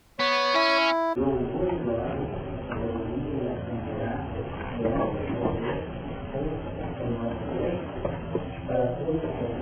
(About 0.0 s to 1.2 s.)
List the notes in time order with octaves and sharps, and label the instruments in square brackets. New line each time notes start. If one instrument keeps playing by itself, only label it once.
[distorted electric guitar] B3 [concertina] C#5
[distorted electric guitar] C#4 [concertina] E4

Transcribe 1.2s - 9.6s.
Louvor e glória, alegria e graças, glória e poder, força e para todos os